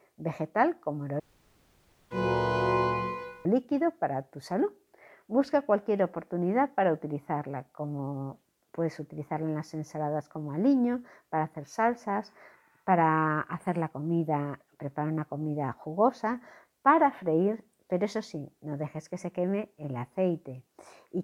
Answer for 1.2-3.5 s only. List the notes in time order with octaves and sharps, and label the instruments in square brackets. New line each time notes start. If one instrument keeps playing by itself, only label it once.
[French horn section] D2 A#2 [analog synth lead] F#3 [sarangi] B4 [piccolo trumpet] C6